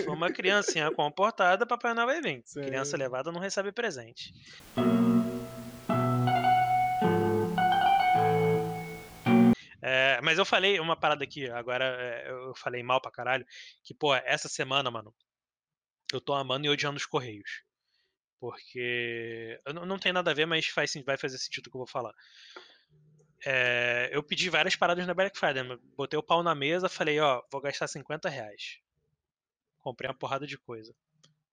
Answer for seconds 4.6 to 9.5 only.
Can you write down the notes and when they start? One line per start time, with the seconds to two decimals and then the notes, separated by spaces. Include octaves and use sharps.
4.77 B2 F#3 A#3 E5
5.89 B2 G#3 E5
6.27 F#5
6.36 F5
6.44 F#5
7.02 G#2 F3 A3
7.58 F#5
7.72 G5
7.81 F#5
7.86 G5
8.00 F#5
8.14 A2 E3 A3
9.26 B2 F#3 A#3 G5